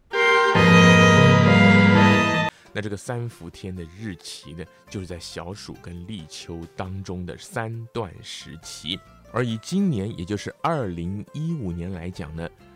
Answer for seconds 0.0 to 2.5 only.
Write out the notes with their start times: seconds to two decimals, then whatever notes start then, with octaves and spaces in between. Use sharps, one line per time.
0.13 G4 A#4 C6
0.55 F2 G#2 F3 A#3 A#4 B4 D#5 A5
1.17 C#3
1.47 G3 F5
1.94 E3 D#5 A5